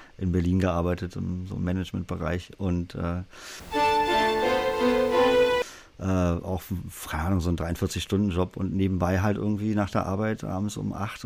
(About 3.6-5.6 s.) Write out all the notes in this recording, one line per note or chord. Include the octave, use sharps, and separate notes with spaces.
D4 A4 A5
A3 D4 F4 A4 A5
B3 F4 A4 C5
B3 F4 A4 C5
C4 F4 A4 B4